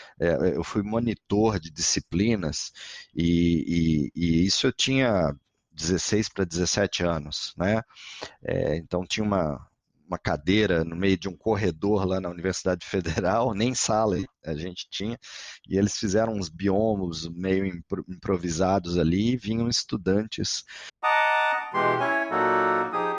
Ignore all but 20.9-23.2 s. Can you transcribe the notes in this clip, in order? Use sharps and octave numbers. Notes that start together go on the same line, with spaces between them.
D#5 F#5 A5 A#5 D6 D#6
B2 E3 G#3 G4 C6
C#4 E4 C#5 G#5
A#2 F#3 A#3 D#4 F#4 A4
F3 D#4 G4 G#4 D#6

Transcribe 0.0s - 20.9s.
é, eu fui monitor de disciplinas e, e, e isso eu tinha 16 para 17 anos, né? É, então tinha uma, uma cadeira no meio de um corredor lá na Universidade Federal, nem sala a gente tinha, e eles fizeram uns biomos meio improvisados ali, e vinham estudantes,